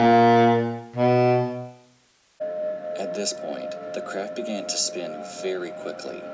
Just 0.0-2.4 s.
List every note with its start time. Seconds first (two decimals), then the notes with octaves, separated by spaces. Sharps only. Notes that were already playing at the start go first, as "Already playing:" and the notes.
Already playing: A#2
0.96 B2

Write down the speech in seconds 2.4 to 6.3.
At this point, the craft began to spin very quickly.